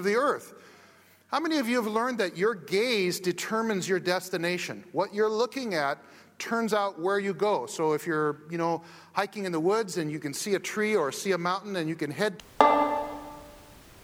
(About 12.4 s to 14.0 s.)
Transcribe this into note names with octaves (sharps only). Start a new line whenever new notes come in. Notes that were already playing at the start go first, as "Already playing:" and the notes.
D4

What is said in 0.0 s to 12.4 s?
the earth. How many of you have learned that your gaze determines your destination? What you're looking at turns out where you go. So if you're, you know, hiking in the woods and you can see a tree or see a mountain and you can head